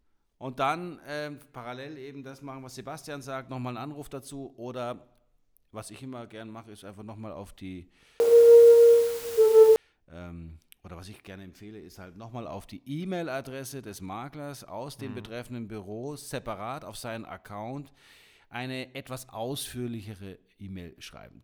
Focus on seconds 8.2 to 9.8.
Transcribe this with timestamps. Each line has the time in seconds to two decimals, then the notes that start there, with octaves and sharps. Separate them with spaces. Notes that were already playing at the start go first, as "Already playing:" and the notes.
Already playing: A#4
9.37 A4
9.50 A4